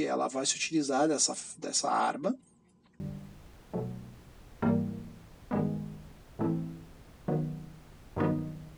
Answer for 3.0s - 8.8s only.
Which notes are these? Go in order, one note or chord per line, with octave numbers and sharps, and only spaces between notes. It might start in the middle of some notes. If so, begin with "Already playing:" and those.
Already playing: F#2 D3 G3
B2 F#3 A3
G#2 E3 G3 A#3
G2 D#3 G#3 B3
A2 E3 A3 C4 E4
D#3 F#3 B3
G2 D#3 F#3 B3 D#4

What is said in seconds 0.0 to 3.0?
ela vai se utilizar dessa, dessa arma